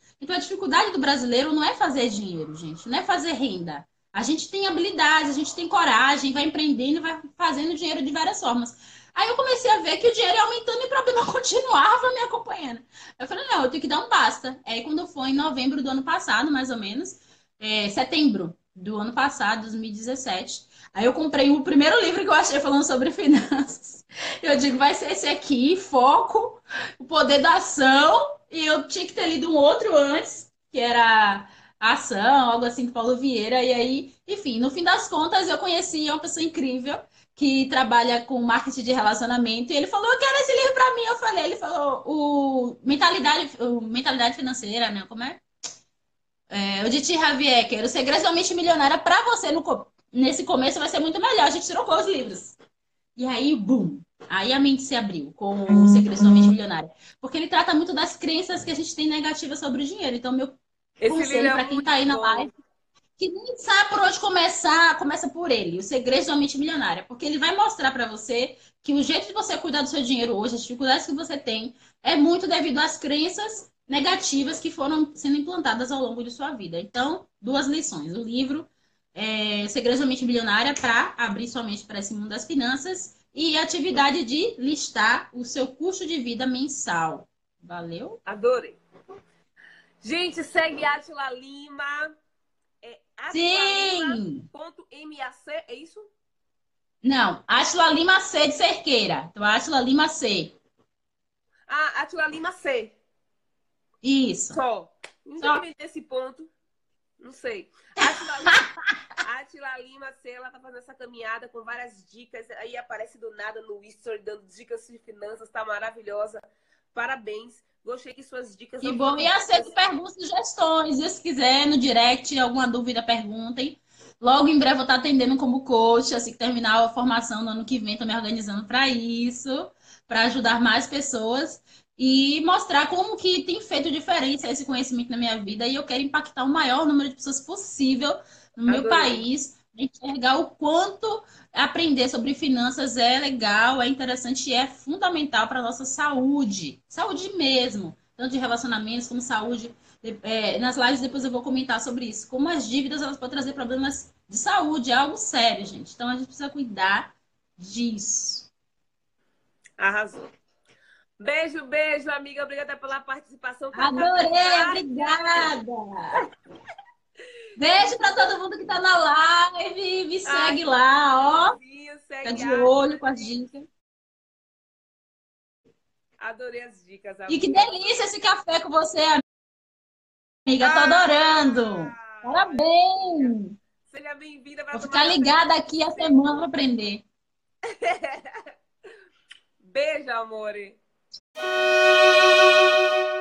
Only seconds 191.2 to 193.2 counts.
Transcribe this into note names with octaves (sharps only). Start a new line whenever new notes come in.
F#4 D#5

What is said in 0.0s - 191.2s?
Então a dificuldade do brasileiro não é fazer dinheiro, gente, não é fazer renda. A gente tem habilidades, a gente tem coragem, vai empreendendo, vai fazendo dinheiro de várias formas. Aí eu comecei a ver que o dinheiro ia aumentando e o problema continuava me acompanhando. Eu falei, não, eu tenho que dar um basta. Aí quando foi em novembro do ano passado, mais ou menos, é, setembro do ano passado, 2017, aí eu comprei o primeiro livro que eu achei falando sobre finanças. Eu digo, vai ser esse aqui, foco, o poder da ação. E eu tinha que ter lido um outro antes, que era ação, algo assim do Paulo Vieira. E aí, enfim, no fim das contas, eu conheci uma pessoa incrível que trabalha com marketing de relacionamento. E ele falou: Eu quero esse livro para mim. Eu falei: Ele falou, o mentalidade, o mentalidade financeira, né? Como é? é o de T. Javier, que era o Segredo da Mente Milionária para você no, nesse começo vai ser muito melhor. A gente trocou os livros. E aí, bum! Aí a mente se abriu com o Segredo Mente Milionária. Porque ele trata muito das crenças que a gente tem negativas sobre o dinheiro. Então, meu esse conselho é para quem está aí na live, que nem sabe por onde começar, começa por ele, o segredo da mente milionária, porque ele vai mostrar para você que o jeito de você cuidar do seu dinheiro hoje, as dificuldades que você tem, é muito devido às crenças negativas que foram sendo implantadas ao longo de sua vida. Então, duas lições. O livro é, Segredos da Mente Milionária para abrir sua mente para esse mundo das finanças e a atividade de listar o seu custo de vida mensal. Valeu? Adorei. Gente, segue Atila Lima. É Sim! .mac, é isso? Não, Atila Lima C de Cerqueira. Então, Atila Lima C. Ah, Atila Lima C. Isso. Só. Independente desse ponto. Não sei. Atila Lima, Atila Lima C, ela tá fazendo essa caminhada com várias dicas. Aí aparece do nada no History, dando dicas de finanças. Tá maravilhosa. Parabéns. Gostei que suas dicas. Que bom. E aceito perguntas e sugestões. E se quiser, no direct, alguma dúvida, perguntem. Logo em breve eu vou estar atendendo como coach, assim que terminar a formação no ano que vem, estou me organizando para isso, para ajudar mais pessoas e mostrar como que tem feito diferença esse conhecimento na minha vida e eu quero impactar o maior número de pessoas possível no meu Adorei. país, enxergar o quanto aprender sobre finanças é legal, é interessante e é fundamental para a nossa saúde. Saúde mesmo. Tanto de relacionamentos como saúde. É, nas lives depois eu vou comentar sobre isso. Como as dívidas elas podem trazer problemas de saúde, é algo sério, gente. Então a gente precisa cuidar disso. Arrasou. Beijo, beijo, amiga. Obrigada pela participação. Adorei, obrigada. Beijo pra todo mundo que tá na live. Me segue Ai, lá, ó. Fica de olho com as dicas. Adorei as dicas. E que delícia esse café com você, amiga. Tô ah, adorando. Parabéns. Seja bem-vinda. Vou ficar ligada aqui a semana para aprender. Beijo, amore.